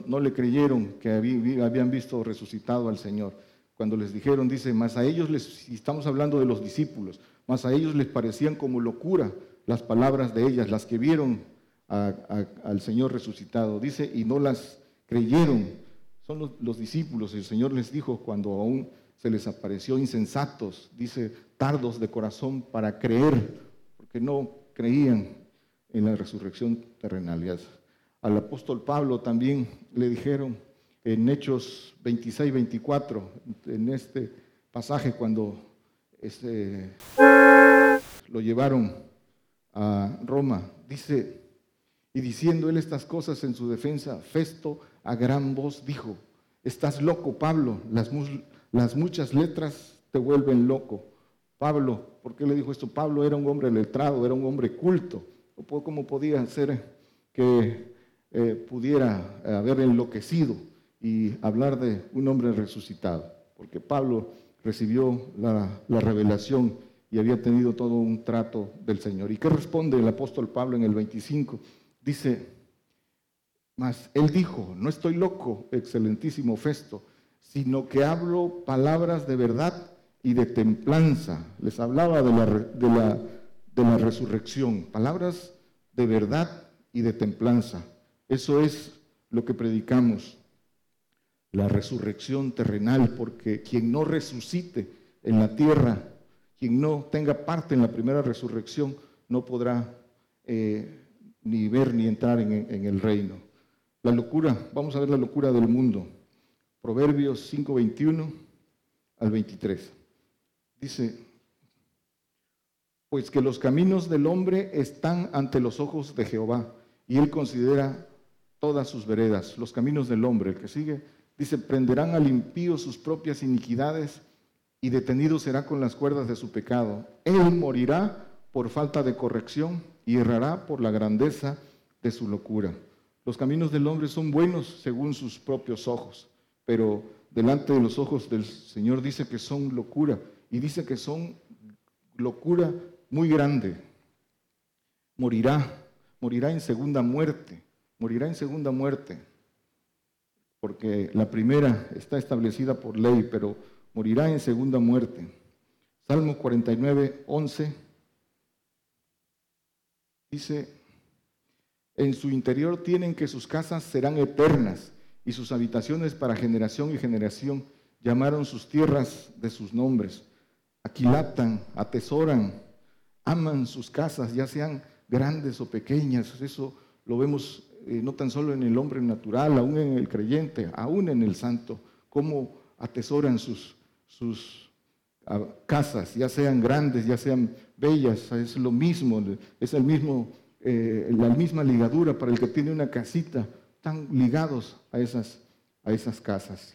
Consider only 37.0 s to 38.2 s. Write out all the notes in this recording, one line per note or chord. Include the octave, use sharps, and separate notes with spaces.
C#4 A4 C5 G#5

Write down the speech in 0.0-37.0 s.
no le creyeron que habían visto resucitado al Señor. Cuando les dijeron, dice, más a ellos les, estamos hablando de los discípulos, más a ellos les parecían como locura las palabras de ellas, las que vieron al Señor resucitado. Dice, y no las creyeron. Son los, los discípulos. El Señor les dijo cuando aún se les apareció insensatos, dice, tardos de corazón para creer, porque no creían en la resurrección terrenal. Al apóstol Pablo también le dijeron en Hechos 26, 24, en este pasaje cuando este,